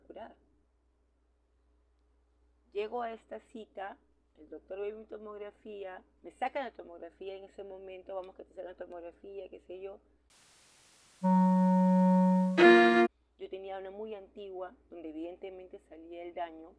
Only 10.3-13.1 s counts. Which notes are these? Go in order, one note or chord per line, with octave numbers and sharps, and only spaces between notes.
F#3
A#3 F4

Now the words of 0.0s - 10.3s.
curar. Llego a esta cita, el doctor ve mi tomografía, me sacan la tomografía en ese momento, vamos que te sacan la tomografía, qué sé yo.